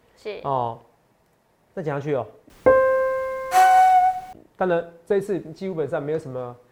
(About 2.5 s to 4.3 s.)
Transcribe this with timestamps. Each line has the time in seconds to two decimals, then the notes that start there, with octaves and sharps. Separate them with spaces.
2.66 C5
3.53 F#5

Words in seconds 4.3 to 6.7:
当然这一次基本上没有什么